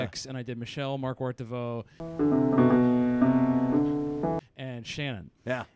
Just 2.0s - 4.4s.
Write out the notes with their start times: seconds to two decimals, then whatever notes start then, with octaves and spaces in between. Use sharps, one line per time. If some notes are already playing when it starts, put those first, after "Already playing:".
Already playing: E3
2.19 D3
2.32 C3
2.53 C3
2.58 B2
2.70 B2
3.22 C3
3.72 D3
4.23 E3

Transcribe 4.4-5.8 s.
and Shannon. yeah.